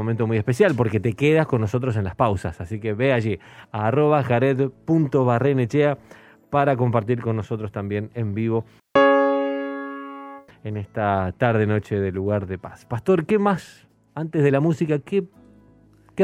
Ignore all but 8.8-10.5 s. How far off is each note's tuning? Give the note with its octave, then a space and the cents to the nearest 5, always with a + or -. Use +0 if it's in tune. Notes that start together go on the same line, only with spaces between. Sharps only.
C#4 +0 G#4 +0 C#5 +0